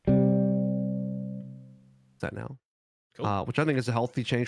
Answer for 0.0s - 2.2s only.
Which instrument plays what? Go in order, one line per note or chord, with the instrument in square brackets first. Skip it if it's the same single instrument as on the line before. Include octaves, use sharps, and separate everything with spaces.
[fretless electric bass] C3 G3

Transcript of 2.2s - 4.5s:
that now, cool. uh, which I think is a healthy change